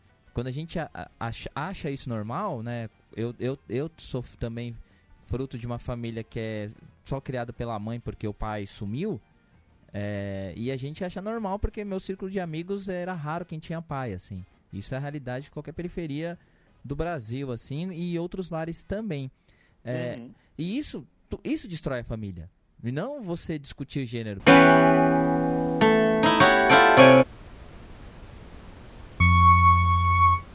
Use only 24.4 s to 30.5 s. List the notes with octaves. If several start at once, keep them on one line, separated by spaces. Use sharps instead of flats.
E3 B3 C#4 G4 B4 F#5
A3
D#4 E4
E4 F#4 G4 C#5
E4 F4 G4 A4 D5
C3 C#5 D5 G#5
F2 C#6